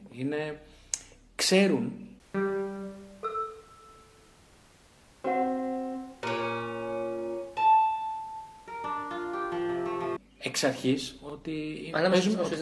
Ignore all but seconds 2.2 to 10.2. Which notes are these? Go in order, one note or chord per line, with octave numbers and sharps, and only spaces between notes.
G3
A4 E6
C4 F#4 F#5
A#2 C#4
A5
A#4
D4
F4
G4
F3
C3
A3
F3